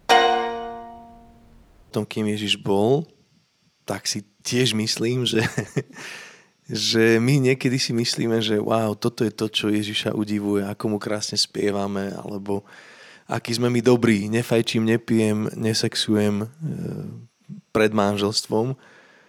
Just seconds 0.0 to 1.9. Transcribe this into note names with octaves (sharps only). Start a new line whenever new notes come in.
A#3 F4 F#5